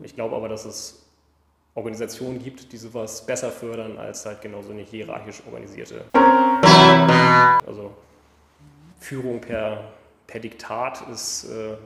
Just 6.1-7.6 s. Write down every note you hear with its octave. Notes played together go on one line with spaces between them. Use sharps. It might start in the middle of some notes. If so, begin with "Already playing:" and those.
C4 C#4 A#4
C3 E3 F#3 E4 A#4
B2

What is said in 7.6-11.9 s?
Also Führung per, per Diktat ist, äh,